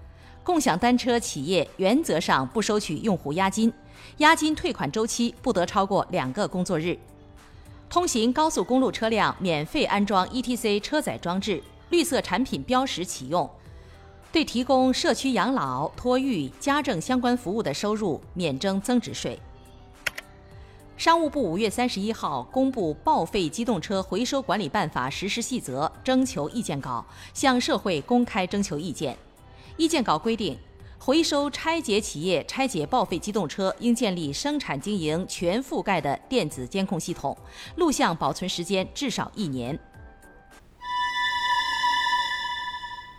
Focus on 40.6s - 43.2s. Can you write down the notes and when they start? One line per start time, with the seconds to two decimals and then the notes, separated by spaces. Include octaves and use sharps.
40.84 B5 A6